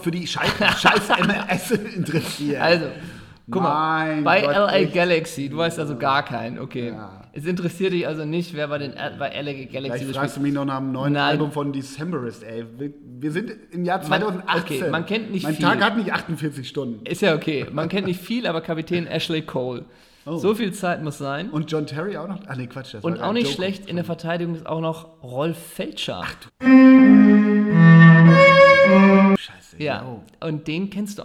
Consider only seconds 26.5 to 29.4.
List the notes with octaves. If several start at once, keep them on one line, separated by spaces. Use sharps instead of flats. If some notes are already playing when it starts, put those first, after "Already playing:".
C4
G#3
E3
C#5
G3